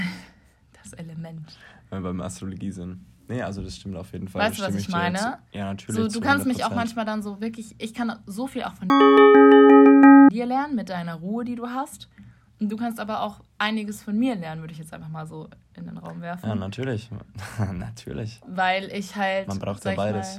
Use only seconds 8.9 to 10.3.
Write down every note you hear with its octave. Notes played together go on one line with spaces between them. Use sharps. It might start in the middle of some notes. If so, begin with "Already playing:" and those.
Already playing: C#4 C#6
G#4
G#4
C#4
G#4
C#4
C#4
C#4